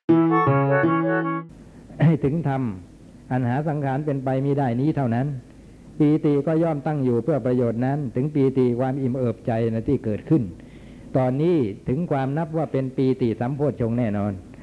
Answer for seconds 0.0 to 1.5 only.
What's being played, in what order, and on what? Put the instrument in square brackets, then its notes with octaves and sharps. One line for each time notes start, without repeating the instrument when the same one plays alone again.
[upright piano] E3 [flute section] E4
[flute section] A4 F#5 C#6
[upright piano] C#3 [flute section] C#4
[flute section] F#4 A4 C#5
[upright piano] E3 [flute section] C#4
[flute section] F#4 A4 C#5
C#4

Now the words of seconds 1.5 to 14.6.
ให้ถึงธรรมอันหาสังขารเป็นไปมิได้นี้เท่านั้นปีติก็ย่อมตั้งอยู่เพื่อประโยชน์นั้น ถึงปีติความอิ่มเอิบใจนะที่เกิดขึ้นตอนนี้ถึงความนับว่าเป็นปีติสัมโพชฌงแน่นอน